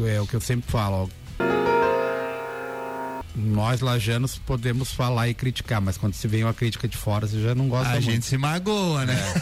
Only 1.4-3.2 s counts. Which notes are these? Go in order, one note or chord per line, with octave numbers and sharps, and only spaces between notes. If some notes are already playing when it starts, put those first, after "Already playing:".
Already playing: C3 F#3 A#3 F4
G#4
A#4
C5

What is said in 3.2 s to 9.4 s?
nós lajanos podemos falar e criticar, mas quando se vem uma crítica de fora, você já não gosta a muito. A gente se magoa, né?